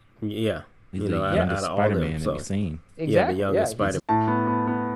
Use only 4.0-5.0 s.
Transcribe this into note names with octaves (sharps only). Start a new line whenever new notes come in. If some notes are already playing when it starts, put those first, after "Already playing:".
A2 A5
B3
B3
B3